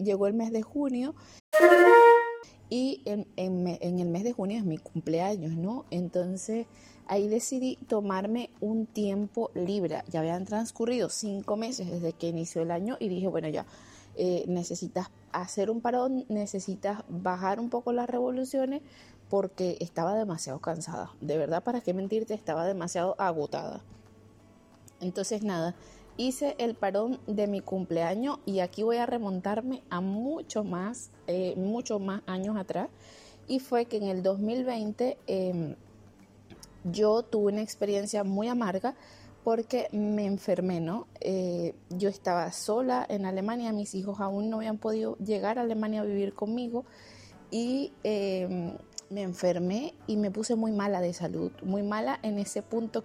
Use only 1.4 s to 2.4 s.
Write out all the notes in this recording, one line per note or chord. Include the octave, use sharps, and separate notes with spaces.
D#5
F4
D5
F4
A#4